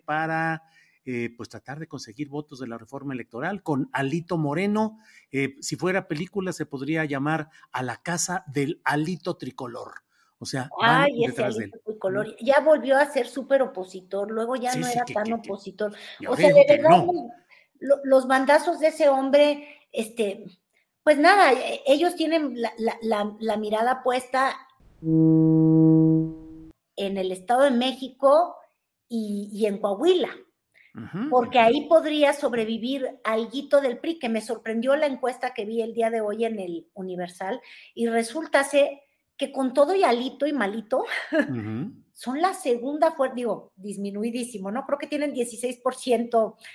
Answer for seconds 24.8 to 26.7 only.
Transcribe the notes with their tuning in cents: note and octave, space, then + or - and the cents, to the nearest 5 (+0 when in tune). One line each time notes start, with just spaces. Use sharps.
D#3 +45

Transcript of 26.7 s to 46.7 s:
en el Estado de México y, y en Coahuila porque ahí podría sobrevivir alguito del PRI, que me sorprendió la encuesta que vi el día de hoy en el Universal, y resulta que con todo y alito y malito, son la segunda fuerza, digo, disminuidísimo, ¿no? Creo que tienen 16%